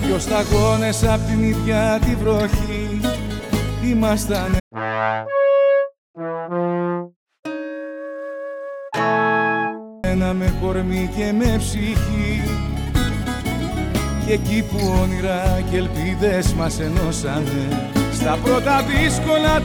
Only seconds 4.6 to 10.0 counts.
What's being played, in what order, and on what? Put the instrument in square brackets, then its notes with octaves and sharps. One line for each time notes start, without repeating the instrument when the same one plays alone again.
[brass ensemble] A2
C#5
E3
F3
[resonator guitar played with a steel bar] D#4 [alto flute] C#5
[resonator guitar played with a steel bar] B2 E3 C#5 [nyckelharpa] A3 [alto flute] E4 [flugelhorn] G#5